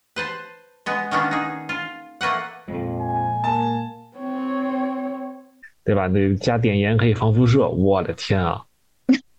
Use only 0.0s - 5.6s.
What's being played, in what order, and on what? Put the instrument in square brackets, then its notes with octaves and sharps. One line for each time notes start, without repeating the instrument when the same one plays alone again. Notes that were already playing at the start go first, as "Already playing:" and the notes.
[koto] B4 C5 A5
G#3 B3
D#3 A#3 B3 C#4 D4
D#4 G#4
F4
A3 A#3 B4 F#5
[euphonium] F2 [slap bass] A#2 G#3
[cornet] G#5
[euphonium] A#3 [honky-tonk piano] A5
[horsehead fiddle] C4 C#5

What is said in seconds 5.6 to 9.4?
对吧？那加碘盐可以防辐射，我的天啊！